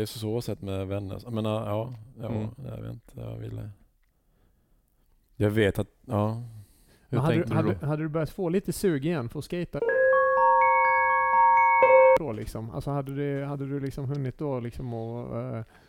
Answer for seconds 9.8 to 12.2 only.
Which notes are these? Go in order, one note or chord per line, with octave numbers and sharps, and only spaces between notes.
A#4
C5 G#6
C#6
A#5
C#7
G#6
C#6
A#5
C#7
C5 C#7